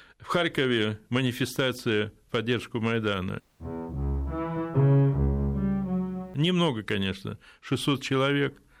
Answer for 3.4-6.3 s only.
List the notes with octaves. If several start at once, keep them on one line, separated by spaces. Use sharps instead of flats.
E2
C#2
E3
C#3
C#2
G3
F#3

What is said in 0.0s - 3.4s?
в Харькове манифестация в поддержку Майдана.